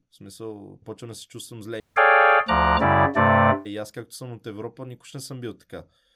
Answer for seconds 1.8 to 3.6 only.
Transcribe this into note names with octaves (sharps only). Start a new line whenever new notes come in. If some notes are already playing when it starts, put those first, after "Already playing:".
G#4 A4 C#5 D5 F5 G5
D2 F3 A#5 D6 F#6
F#2 C#3 G3 E4 D5
G2 C3 A3 D5